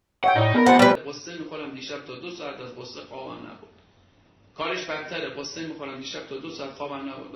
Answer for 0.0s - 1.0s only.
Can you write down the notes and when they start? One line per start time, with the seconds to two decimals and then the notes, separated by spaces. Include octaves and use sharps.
0.24 C#5 E5 F#5 G5
0.36 A2 D#4 D5 D#5
0.54 B3 G#4 A#4
0.66 C3 F3 G4 C5 F#5 A5
0.79 G3 G4 B4 D5